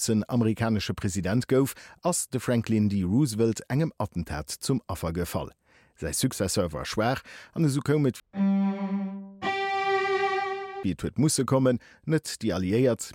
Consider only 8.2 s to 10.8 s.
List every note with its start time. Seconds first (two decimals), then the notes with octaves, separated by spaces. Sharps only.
8.35 G3
9.43 G4